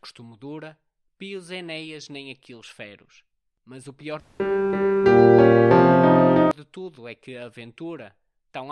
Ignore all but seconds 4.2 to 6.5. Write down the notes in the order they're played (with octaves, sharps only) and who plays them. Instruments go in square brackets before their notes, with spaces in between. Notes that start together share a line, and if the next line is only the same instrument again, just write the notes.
[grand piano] G3
G3
[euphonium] A#2 [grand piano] G4
[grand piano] C#4
[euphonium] C3 [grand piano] F3
[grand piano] D#4
D#4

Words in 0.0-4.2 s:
costume dura, pios Eneias nem Aquiles feros. Mas o pior